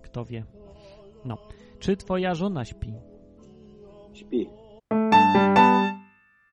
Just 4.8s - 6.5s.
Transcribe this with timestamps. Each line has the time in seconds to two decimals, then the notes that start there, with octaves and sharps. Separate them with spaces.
4.91 A3
5.12 G2 A5
5.35 G3
5.56 B3 A5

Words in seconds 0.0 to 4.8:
Kto wie. No. Czy twoja żona śpi? Śpi.